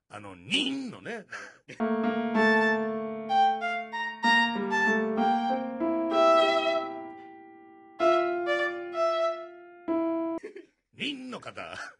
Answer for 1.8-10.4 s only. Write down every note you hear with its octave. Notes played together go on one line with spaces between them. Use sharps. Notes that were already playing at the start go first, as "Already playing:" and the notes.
Already playing: A3 A#3
A#3
A3 A5
G5
F5
A#5
A#3 A#5
G3
A5
A3
A#3 G5
C4
E4
G4 E5
G4
F4 E5
D5
E5
E4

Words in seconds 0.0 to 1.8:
あの、ニンのね、